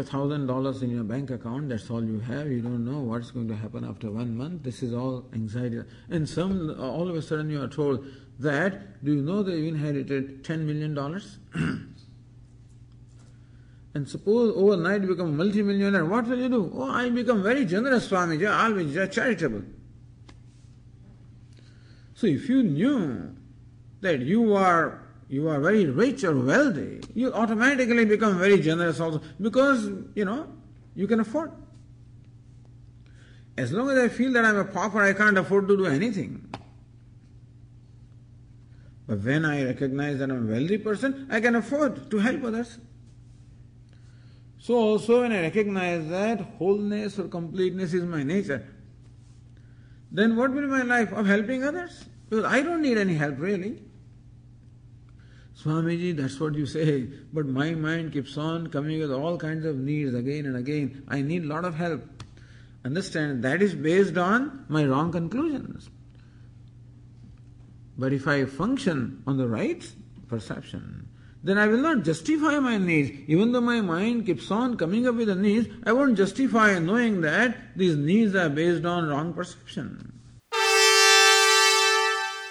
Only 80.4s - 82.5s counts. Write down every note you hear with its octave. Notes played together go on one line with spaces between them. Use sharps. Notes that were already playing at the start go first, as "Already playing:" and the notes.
G4 A4